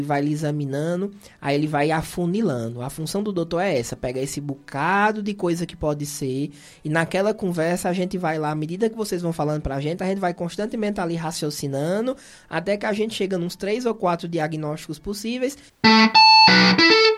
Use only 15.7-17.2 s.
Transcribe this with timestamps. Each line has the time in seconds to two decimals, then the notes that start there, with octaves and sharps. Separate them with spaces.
15.84 A3
16.15 A5
16.48 F#3 B4
16.79 E4
16.90 A4